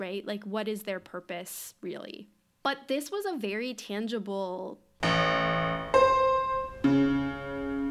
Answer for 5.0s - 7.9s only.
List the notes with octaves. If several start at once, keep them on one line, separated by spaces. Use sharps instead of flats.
A1
C5
C#3